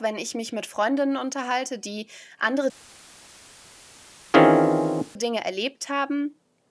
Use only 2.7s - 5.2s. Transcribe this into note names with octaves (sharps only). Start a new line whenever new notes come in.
D#3 E3 C4 C#4 F4 G#4